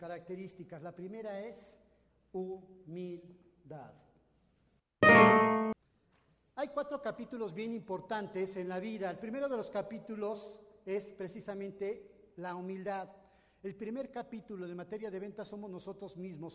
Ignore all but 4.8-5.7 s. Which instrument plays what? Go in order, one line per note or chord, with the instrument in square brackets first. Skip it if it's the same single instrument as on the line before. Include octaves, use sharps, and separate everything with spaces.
[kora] D#5
A#3
A3